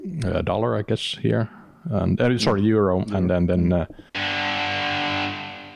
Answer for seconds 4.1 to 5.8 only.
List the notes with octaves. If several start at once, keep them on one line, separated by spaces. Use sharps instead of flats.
G2 D3